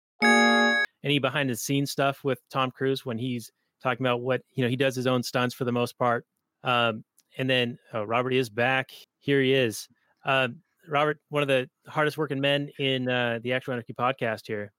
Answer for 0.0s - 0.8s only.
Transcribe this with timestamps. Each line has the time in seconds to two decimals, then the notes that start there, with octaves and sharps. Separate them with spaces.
0.22 A#3 D4 F#4 G#4 F5 G#6 C#7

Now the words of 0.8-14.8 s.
any behind the scenes stuff with Tom Cruise when he's talking about what, you know, he does his own stunts for the most part. Um, and then uh, Robert is back. Here he is. Um, Robert, one of the hardest working men in uh, the Actual Anarchy podcast here,